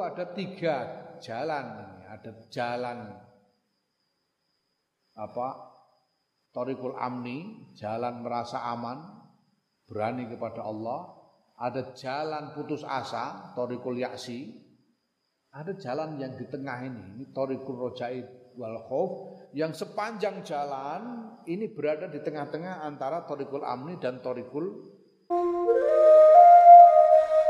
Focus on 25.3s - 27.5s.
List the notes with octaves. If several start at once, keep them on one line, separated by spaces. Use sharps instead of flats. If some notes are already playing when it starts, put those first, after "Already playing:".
Already playing: F4
A#4
C5
D5
D#5
F5
D#5
D#5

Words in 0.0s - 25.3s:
ada tiga jalan, ada jalan apa? Torikul Amni, jalan merasa aman, berani kepada Allah. Ada jalan putus asa, Torikul Yaksi. Ada jalan yang di tengah ini, ini Torikul Rojaid wal Khuf. Yang sepanjang jalan ini berada di tengah-tengah antara Torikul Amni dan Torikul